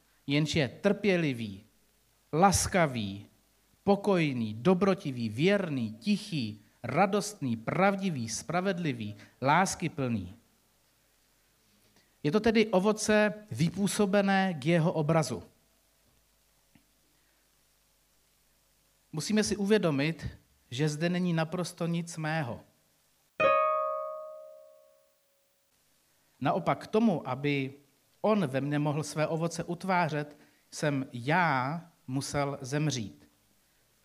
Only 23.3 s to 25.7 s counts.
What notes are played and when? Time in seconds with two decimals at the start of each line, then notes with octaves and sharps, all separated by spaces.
23.40 C#5 D#5